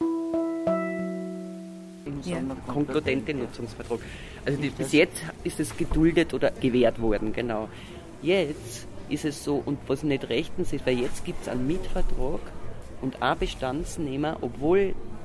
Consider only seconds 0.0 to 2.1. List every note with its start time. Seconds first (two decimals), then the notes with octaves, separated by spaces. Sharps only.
0.01 E4
0.34 E4 E5
0.67 F#3 E5
0.99 F#3